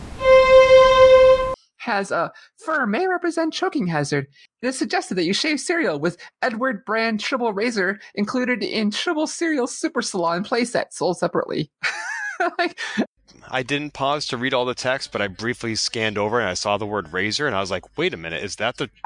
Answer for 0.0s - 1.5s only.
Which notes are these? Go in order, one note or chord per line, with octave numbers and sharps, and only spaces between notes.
C5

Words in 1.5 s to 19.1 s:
has a fur may represent choking hazard. It is suggested that you shave cereal with Edward brand Tribble razor included in Tribble cereal super salon playset sold separately. like, I didn't pause to read all the text, but I briefly scanned over and I saw the word razor, and I was like, "Wait a minute, is that the